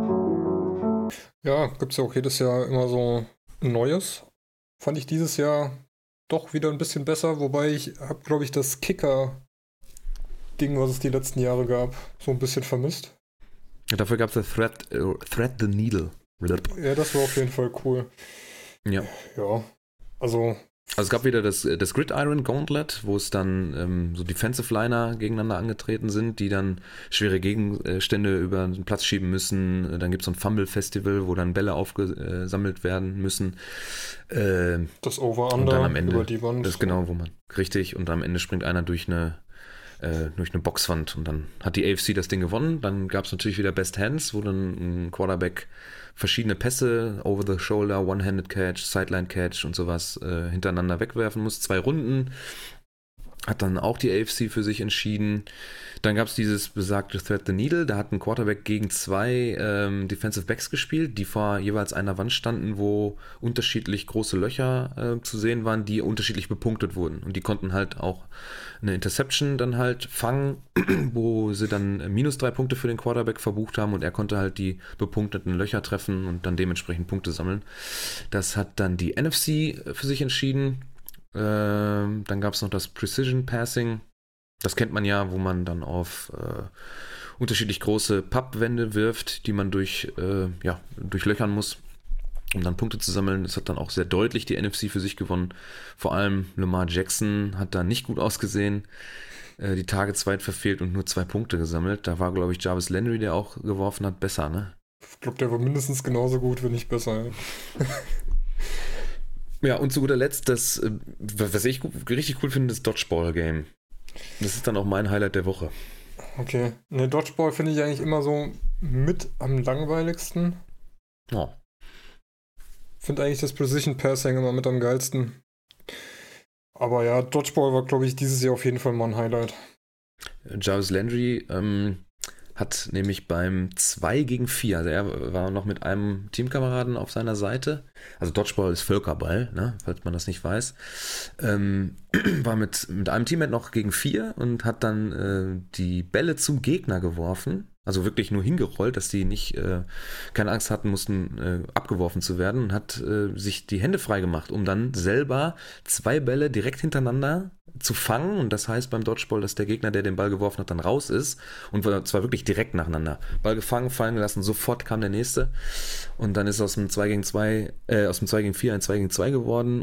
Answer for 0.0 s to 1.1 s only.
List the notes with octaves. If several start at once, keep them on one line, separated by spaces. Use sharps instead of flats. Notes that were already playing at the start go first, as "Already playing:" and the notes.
Already playing: A1 A3
F#2
E3
F#2
F#3
A3